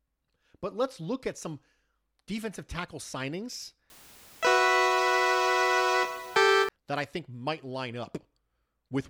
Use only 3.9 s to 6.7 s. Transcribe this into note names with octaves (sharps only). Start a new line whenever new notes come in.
F#4 B4 E5
G4 A4 G5